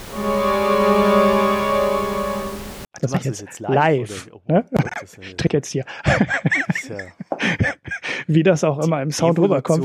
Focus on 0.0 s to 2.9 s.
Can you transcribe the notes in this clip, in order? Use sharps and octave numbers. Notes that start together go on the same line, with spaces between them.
G3 G#3 C#5 D5